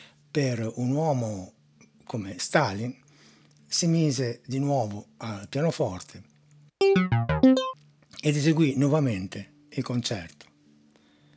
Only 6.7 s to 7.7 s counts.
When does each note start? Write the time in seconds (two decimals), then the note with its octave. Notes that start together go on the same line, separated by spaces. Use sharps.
6.81 G4
6.96 F#3
7.12 A#2
7.29 D#2
7.43 C4
7.57 C5